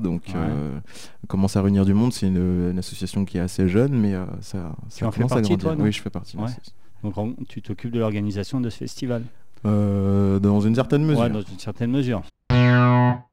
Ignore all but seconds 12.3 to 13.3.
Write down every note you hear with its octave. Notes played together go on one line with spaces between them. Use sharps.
B2